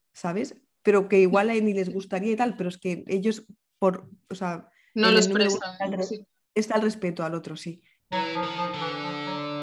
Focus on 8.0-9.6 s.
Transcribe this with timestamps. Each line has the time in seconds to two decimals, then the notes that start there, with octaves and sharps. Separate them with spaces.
8.12 E3 F#3
8.35 F3
8.43 D#3
8.58 F3
8.74 D3
8.81 E3
9.03 F3
9.26 F#3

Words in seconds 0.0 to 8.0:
¿sabes? Pero que igual a ni les gustaría y tal, pero es que ellos, por, o sea, no lo expresan está el respeto al otro, sí.